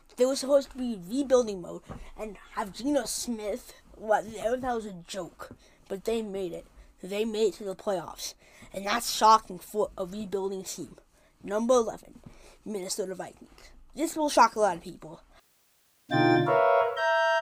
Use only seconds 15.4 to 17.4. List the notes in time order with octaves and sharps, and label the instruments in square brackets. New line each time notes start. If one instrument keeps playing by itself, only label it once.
[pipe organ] B2 D3 D#4 F4 G5 A6
A#4 B4 C#5 E5 F5
E5 A#5 G6